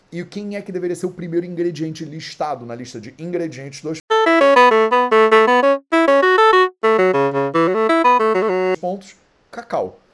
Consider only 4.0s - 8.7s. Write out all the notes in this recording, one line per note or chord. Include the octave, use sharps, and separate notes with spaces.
A4
E4
C#4
B3
A3
B3
A3
A3
B3
C#4
E4
C#4
F#4
A4
F#4
A3
F#3
C#3
C#3
E3
F#3
A3
E4
B3
A3
F#3
A3
F#3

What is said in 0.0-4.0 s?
e quem é que deveria ser o primeiro ingrediente listado na lista de ingredientes, dois